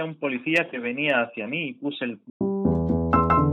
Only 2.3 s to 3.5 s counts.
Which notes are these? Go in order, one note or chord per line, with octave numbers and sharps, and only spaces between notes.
G3
E2
E2
E2 C6 E6
C6 E6
D3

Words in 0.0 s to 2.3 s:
a un policía que venía hacia mí y puse